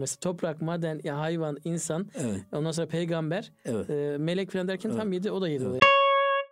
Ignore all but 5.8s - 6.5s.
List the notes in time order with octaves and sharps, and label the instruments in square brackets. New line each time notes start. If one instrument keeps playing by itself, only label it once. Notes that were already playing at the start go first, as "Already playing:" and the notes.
[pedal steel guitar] C#5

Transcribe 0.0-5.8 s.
Mesela toprak, maden, ya hayvan, insan, Evet. ondan sonra peygamber, Evet. e, melek falan derken tam yedi o da yedi oluyor.